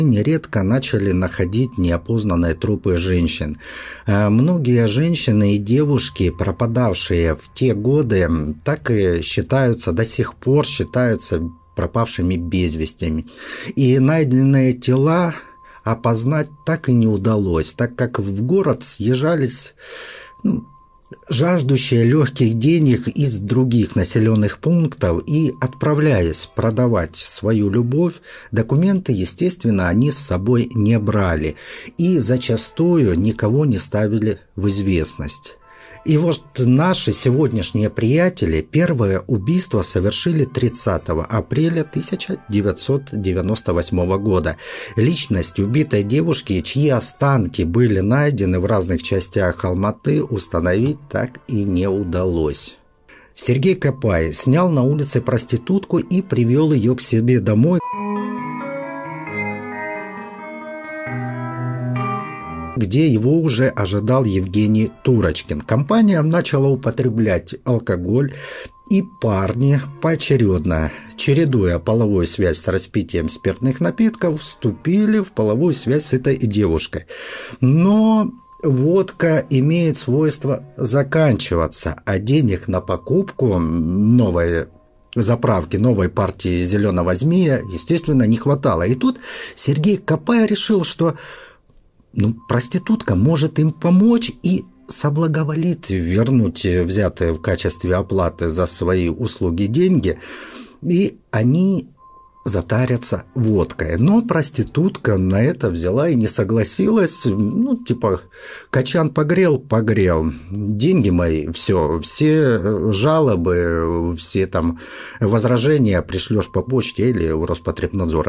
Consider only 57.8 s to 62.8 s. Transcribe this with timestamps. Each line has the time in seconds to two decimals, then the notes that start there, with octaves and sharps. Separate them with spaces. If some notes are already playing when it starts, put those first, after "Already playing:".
Already playing: B4
57.93 G#3
58.16 B3
58.38 D#3
58.61 C#4
58.82 E4
59.05 D#3
59.27 G#2 G#4
59.50 B3
59.72 D#4
59.95 G3
60.17 A#3
60.39 D#4
60.62 D#4
60.84 D#4
61.06 B2 G4
61.28 E4
61.51 B2
61.74 B2
61.96 G#3 G4
62.18 D#3
62.40 E2